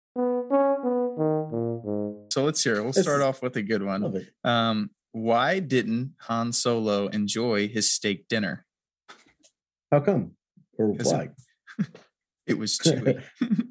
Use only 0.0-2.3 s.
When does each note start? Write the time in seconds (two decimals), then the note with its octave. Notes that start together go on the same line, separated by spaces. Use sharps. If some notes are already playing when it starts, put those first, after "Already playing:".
0.16 B3
0.51 C#4
0.84 B3
1.18 D#3
1.51 A#2
1.85 G#2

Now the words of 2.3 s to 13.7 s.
So let's hear it. We'll start off with a good one. Um, why didn't Han Solo enjoy his steak dinner? How come? Or why? It, was chewy.